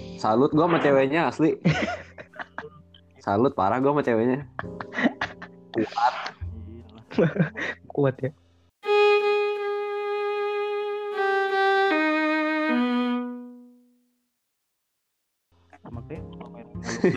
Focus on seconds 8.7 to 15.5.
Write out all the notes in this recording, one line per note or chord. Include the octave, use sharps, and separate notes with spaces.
G#4
G#4
G#4
G4
G4
D#4
B3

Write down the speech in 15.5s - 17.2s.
makanya